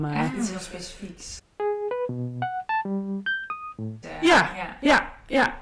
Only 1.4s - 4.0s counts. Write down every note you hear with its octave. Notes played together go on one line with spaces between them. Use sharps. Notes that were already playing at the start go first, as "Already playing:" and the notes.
G#4
B4
B2
F#5
A5
G3
G6
D#6
A2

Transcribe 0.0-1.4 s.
eh. Echt iets heel specifieks.